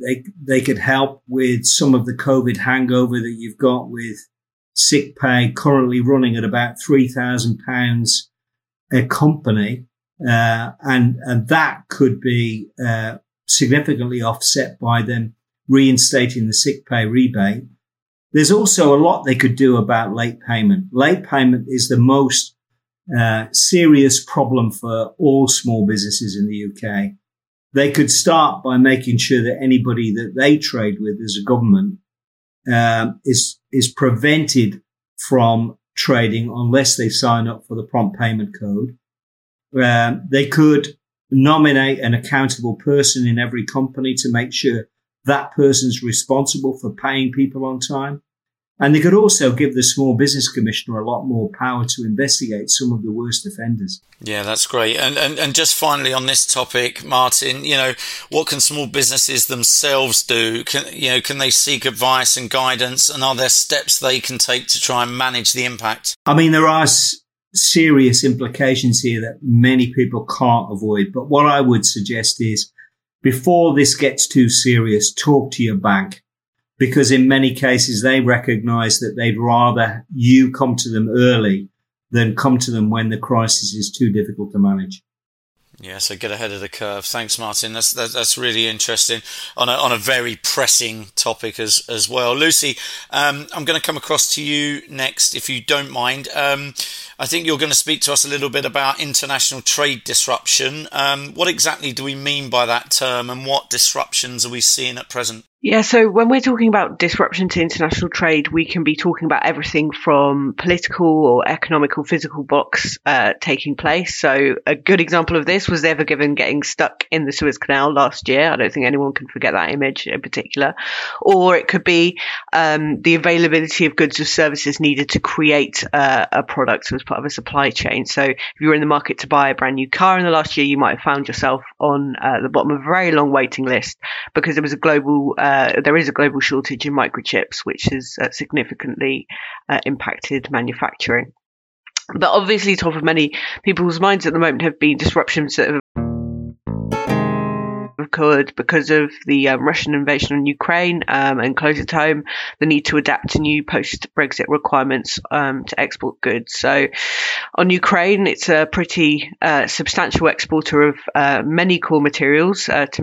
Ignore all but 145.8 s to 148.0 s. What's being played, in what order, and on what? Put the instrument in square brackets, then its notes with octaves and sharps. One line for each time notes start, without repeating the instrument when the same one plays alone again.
[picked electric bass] D#2 A#2
A1
[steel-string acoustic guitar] C#4 A4
[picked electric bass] F#2 D#3 [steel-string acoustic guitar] C3 G#3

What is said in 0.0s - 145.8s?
They, they could help with some of the COVID hangover that you've got with sick pay currently running at about £3,000 a company. Uh, and, and that could be, uh, significantly offset by them reinstating the sick pay rebate. There's also a lot they could do about late payment. Late payment is the most uh, serious problem for all small businesses in the UK they could start by making sure that anybody that they trade with as a government um, is is prevented from trading unless they sign up for the prompt payment code. Um, they could nominate an accountable person in every company to make sure that person's responsible for paying people on time. And they could also give the Small Business Commissioner a lot more power to investigate some of the worst offenders. Yeah, that's great. And, and and just finally on this topic, Martin, you know, what can small businesses themselves do? Can you know, can they seek advice and guidance? And are there steps they can take to try and manage the impact? I mean, there are s- serious implications here that many people can't avoid. But what I would suggest is before this gets too serious, talk to your bank because in many cases they recognize that they'd rather you come to them early than come to them when the crisis is too difficult to manage. Yeah, so get ahead of the curve. Thanks, Martin. That's that, that's really interesting on a on a very pressing topic as as well. Lucy, um, I'm going to come across to you next, if you don't mind. Um, I think you're going to speak to us a little bit about international trade disruption. Um, what exactly do we mean by that term, and what disruptions are we seeing at present? Yeah, so when we're talking about disruption to international trade, we can be talking about everything from political or economic or physical blocks uh, taking place. So a good example of this was Ever Given getting stuck in the Suez Canal last year. I don't think anyone can forget that image in particular. Or it could be um, the availability of goods or services needed to create uh, a product as part of a supply chain. So if you were in the market to buy a brand new car in the last year, you might have found yourself on uh, the bottom of a very long waiting list because there was a global uh, there is a global shortage in microchips, which has uh, significantly uh, impacted manufacturing. But obviously, top of many people's minds at the moment have been disruptions that have